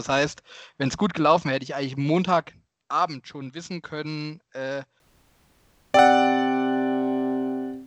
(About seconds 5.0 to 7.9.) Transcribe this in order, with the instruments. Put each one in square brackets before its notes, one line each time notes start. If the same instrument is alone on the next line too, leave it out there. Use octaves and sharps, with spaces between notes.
[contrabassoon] C3 [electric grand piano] D5 F#5 [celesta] G5 E6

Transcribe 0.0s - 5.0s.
Das heißt, wenn es gut gelaufen wäre, hätte ich eigentlich Montag Abend schon wissen können, äh,